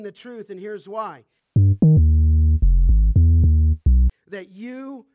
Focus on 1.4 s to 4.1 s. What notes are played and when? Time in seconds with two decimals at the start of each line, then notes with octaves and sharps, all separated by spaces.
1.56 G2
1.82 D#3
1.97 D#2
2.62 F1
2.89 G#1
3.16 E2
3.44 D#2
3.86 B1